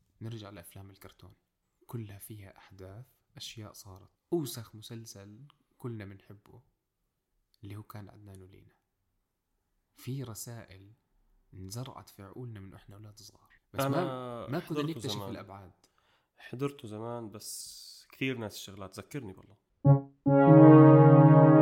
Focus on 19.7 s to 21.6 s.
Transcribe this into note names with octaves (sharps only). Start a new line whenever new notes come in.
C#3 C#4
C#3 C#4
D#3 D#4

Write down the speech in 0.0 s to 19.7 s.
نرجع لأفلام الكرتون. كلها فيها أحداث أشياء صارت. أوسخ مسلسل كلنا بنحبه اللي هو كان عدنان ولينا. في رسائل انزرعت في عقولنا من إحنا أولاد صغار. بس أنا ما ما كنا نكتشف. الأبعاد. حضرته زمان بس كثير ناس الشغلات ذكرني والله.